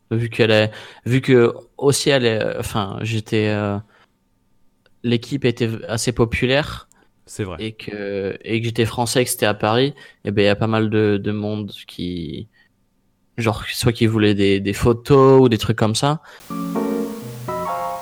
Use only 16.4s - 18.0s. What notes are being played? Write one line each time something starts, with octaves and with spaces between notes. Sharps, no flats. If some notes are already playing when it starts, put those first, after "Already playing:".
F3 A3 C#4 D6
G#3 A3 B3 C#4 F#4 A#4
B2
F2 F#4 D#5 B5 E6
C5 F5 G#5 A#5 C#6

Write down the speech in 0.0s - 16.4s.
Vu qu'elle est, vu que aussi elle est, enfin, j'étais, l'équipe était assez populaire. C'est vrai. Et que, et que j'étais français que c'était à Paris, et ben il y a pas mal de, de monde qui, genre, soit qui voulait des, des photos ou des trucs comme ça.